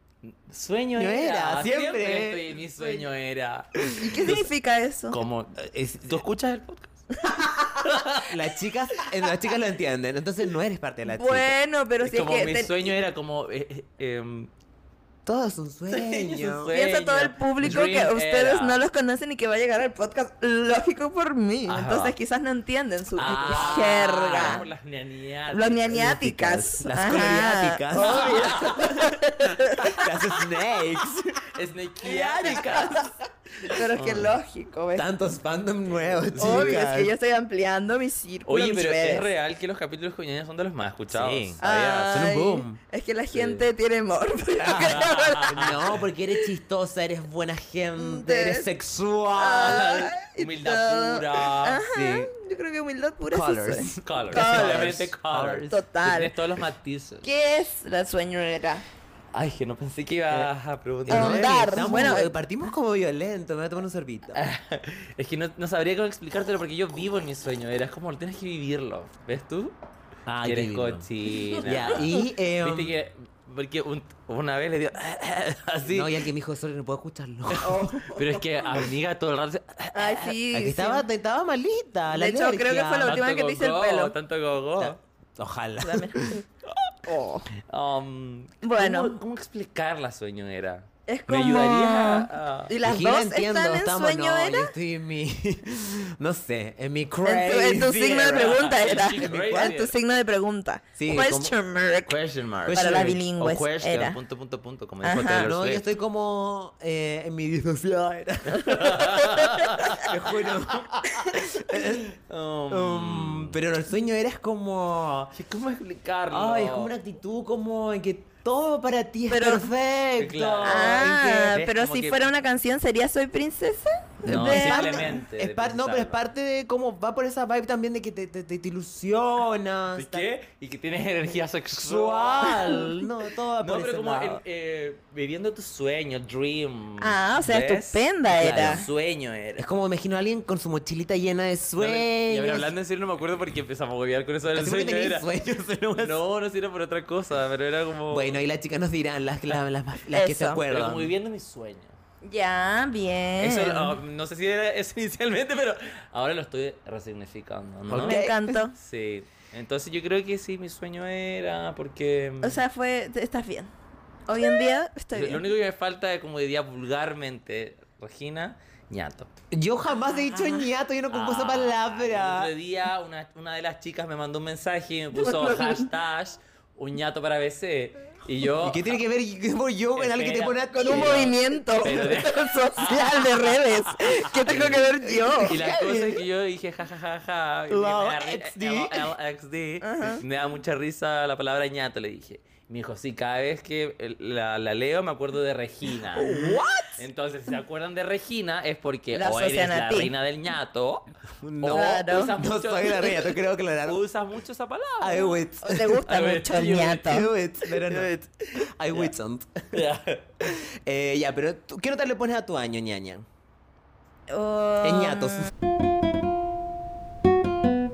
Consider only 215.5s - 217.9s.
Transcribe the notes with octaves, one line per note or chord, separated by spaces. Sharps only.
F4
E4
F4
E4
E4
F4
F#4
F4
B3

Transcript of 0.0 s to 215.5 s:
Sueño era. era, siempre. mi sueño era. ¿Y qué significa eso? Como, Es- ¿Tú escuchas el podcast? las chicas, las chicas lo entienden, entonces no eres parte de la chica. Bueno, pero Es si es como que mi sueño era como... eh, eh, em, Todo es un es sueño. un sueño. piensa todo el público que Dream ustedes era. no los conocen y que va a llegar al podcast lógico por mí. Ajá. Entonces quizás no entienden su ah, jerga. las ñañáticas. Las Ajá, coloriáticas. obvio. Las snakes. Snakeáticas. Pero es que lógico, ¿ves? Tantos fandom nuevos, chicas. Obvio, es que yo estoy ampliando mi círculo. Oye, mis pero redes. es real que los capítulos con ñaña son de los más escuchados. Sí. ¿sabías? son un Ay, boom. Es que la gente tiene amor. No, porque eres chistosa, eres buena gente, eres sexual. Ay, Humildad pura. Ajá, Sí. yo creo que humildad pura Colors. soy. Colors. Colors. Simplemente colors. Total. Tienes todos los matices. ¿Qué es la sueñera? Ay, que no pensé que ibas a preguntar. Ahondar. Estamos- Bueno, eh, partimos como violento, me voy a tomar un sorbito. Es que no, no sabría cómo explicártelo porque yo vivo en mi sueño. Era como, tienes que vivirlo. ¿Ves tú? Ah, que eres cochina. Ya, y eh, Viste que. Porque un- una vez le dio. Así. No, y alguien me dijo, sorry, no puedo escucharlo. Pero es que amiga todo el rato. Ay, sí. Aquí sí. estaba, estaba malita. la De hecho, creo que fue la última vez que te hice el pelo. Tanto gogo. Ojalá. Oh. Um, Bueno. ¿cómo, cómo explicar la sueño era? Es ¿Me como... ayudarías a- a- ¿Y las dos entiendo, están en estamos- sueño no, era? Yo estoy en mi. No sé, en mi En tu, crazy. en tu signo de era. pregunta En era. crazy En tu signo de pregunta. Sí, Question mark. Question mark. Para las bilingües era. punto, punto, punto, como dijo Taylor No, yo estoy como eh, en mi disociada era. Te juro. Um, Um, pero el sueño era es como. ¿Cómo explicarlo? Ay, es como una actitud como en que todo para ti es Pero- perfecto. Claro. Ah, pero si que- fuera una canción sería Soy princesa. No, De- simplemente. Es de no, pero es parte de cómo va por esa vibe también de que te, te, te- te ilusionas. ¿De qué? Y que tienes energía sexual. No, todo va No, por pero ese como en, eh, viviendo tu sueño, dream. Ah, o sea, ¿ves? estupenda Claro, era. sueño era. Es como me imagino a alguien con su mochilita llena de No, sueños. Y hablando en serio no me acuerdo porque empezamos a huevear con eso del sueño. Era. sueños, No, no sirve por otra cosa, pero era como. Bueno, y las chicas nos dirán las, las, las, las que se Eso. pero acuerdan. como viviendo mi sueño. Ya, bien. Eso oh, no sé si era eso inicialmente, pero ahora lo estoy resignificando, ¿no? Me encantó. Sí. Entonces yo creo que sí, mi sueño era porque. O sea, fue. Estás bien. Hoy en día estoy lo bien. único que me falta es, como diría vulgarmente, Regina, ñato. Yo jamás he dicho ñato, yo no conozco esa Ah, El palabra. otro día una, una de las chicas me mandó un mensaje y me puso hashtag un ñato para BC. Y yo. ¿Y qué tiene que ver yo- con algo que te pone a? Con un movimiento de- social de redes. ¿Qué tengo que ver yo? Y la cosa es que yo dije jajajaja. y me da ri- XD. LXD, Ajá. Me da mucha risa la palabra ñato, le dije. Me dijo, sí, cada vez que la, la leo me acuerdo de Regina. ¿What? Entonces, si se acuerdan de Regina es porque La o eres asocian a la ti. reina del ñato No, o Claro. usas no mucho, soy la reina, te creo claro. usas mucho esa palabra. I wit. ¿O te gusta ver, mucho el yo- ñato? I wit, pero no. I witn't. Ya. Eh, ya, pero ¿tú- ¿qué nota le pones a tu año, ñaña? En ñatos.